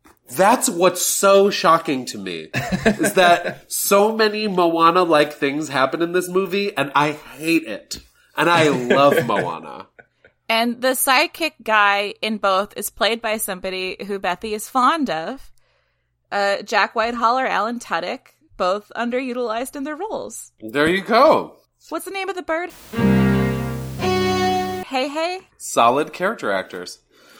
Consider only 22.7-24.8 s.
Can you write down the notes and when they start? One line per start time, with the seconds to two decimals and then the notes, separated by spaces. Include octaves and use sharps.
22.95 C2 A#3
23.98 G2 F#4